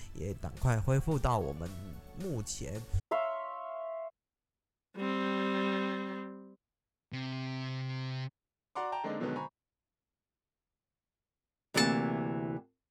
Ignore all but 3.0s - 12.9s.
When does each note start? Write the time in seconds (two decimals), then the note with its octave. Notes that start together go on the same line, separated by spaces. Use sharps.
3.11 C#5 E5 F5 C6
4.96 G3 C4
7.12 C3
8.75 F#4 D5 F#5 A#5 C6 D6
8.92 G5 A5 A#5
9.04 D3 G#3 A#3 C4 D4 D#4
9.20 B2 D3 D#3 F#3 G#3 B3
9.36 C5 G#5 A#5 B5 C#6
11.74 D2 C3 E3 A#3 F#4 A5